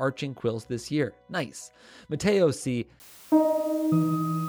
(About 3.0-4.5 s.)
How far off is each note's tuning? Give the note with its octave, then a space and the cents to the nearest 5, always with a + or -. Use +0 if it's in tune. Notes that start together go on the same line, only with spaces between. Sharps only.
D#4 +10 D#5 -45
E3 -15 D#6 +15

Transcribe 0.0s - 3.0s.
arching quills this year. Nice. Mateo C.,